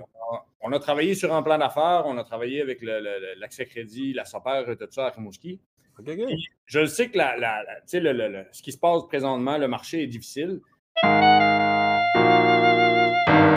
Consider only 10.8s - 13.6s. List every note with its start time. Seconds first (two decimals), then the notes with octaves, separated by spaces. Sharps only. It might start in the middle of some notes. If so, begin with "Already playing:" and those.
10.97 E5
11.03 G#2 D#3 G#3 F5
11.21 F#5
11.40 F5
11.59 F5
12.14 A#2 F3 A#3 D#4 F#4
13.27 G#1 G2 D#3